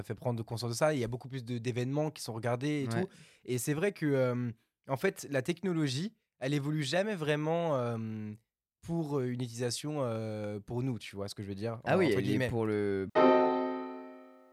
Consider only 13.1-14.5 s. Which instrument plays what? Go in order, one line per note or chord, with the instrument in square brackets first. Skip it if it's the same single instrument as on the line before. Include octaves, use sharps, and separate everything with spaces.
[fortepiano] C4 F#4 A4 D#5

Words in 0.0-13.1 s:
fait prendre conscience de ça. Il y a beaucoup plus d'événements qui sont regardés et Ouais. tout. Et c'est vrai que euh, en fait la technologie, elle évolue jamais vraiment euh, pour euh, une utilisation euh, pour nous, tu vois ce que je veux dire Ah oui, elle est pour le...